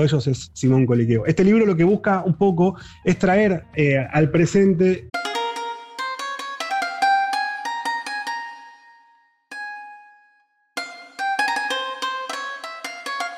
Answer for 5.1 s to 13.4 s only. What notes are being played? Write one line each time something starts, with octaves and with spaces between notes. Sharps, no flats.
F5
G#4
A#4
A#4
C5
C#5
C#5
E5
G5
F5
G5
G#5
A#5
A#5
G#5
A#5
G#5
F5
G5
G#5
A#5
G#5
C5
C5
E5
C#5
E5
F5
C#5
F5